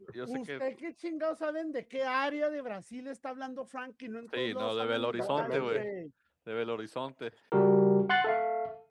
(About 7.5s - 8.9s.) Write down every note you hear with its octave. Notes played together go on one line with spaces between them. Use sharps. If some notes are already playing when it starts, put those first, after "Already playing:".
C#3 G3 F#4 G4 A#4
F#5 C6 F#6 A6
A4 E5 F5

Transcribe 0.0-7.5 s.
Yo sé ¿Usted que qué chingados saben de qué área de Brasil está hablando Frankie? No Sí, no, de Belo Horizonte, güey. de Belo Horizonte.